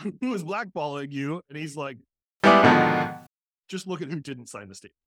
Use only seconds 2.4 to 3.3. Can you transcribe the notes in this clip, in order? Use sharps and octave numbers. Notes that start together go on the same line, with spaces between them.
G3 G#3 B3 E4 G#4 D5
G#2 B2 D3 D#3 F3